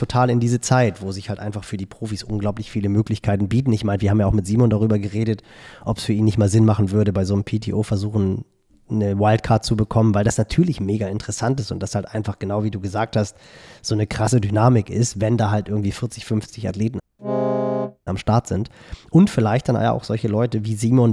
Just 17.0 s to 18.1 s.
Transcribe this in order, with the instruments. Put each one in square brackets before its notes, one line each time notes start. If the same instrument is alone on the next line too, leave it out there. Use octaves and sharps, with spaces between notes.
[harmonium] C3 G#3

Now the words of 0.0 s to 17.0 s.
total in diese Zeit, wo sich halt einfach für die Profis unglaublich viele Möglichkeiten bieten. Ich meine, wir haben ja auch mit Simon darüber geredet, ob es für ihn nicht mal Sinn machen würde, bei so einem PTO versuchen, eine Wildcard zu bekommen, weil das natürlich mega interessant ist und das halt einfach genau wie du gesagt hast, so eine krasse Dynamik ist, wenn da halt irgendwie 40, 50 Athleten